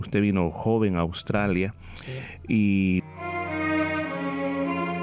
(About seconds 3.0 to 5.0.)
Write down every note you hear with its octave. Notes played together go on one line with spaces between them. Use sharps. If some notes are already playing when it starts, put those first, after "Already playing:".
Already playing: F#2 D#3
F4
D#4
F2 C#3 C#4
F4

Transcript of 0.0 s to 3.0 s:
usted vino joven a Australia y